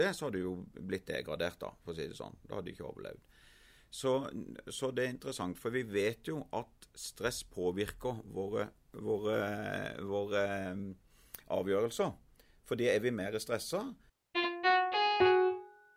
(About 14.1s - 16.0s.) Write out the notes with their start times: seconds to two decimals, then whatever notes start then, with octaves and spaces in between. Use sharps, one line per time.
14.35 F4
14.64 F#4
14.92 G#4
15.20 F#4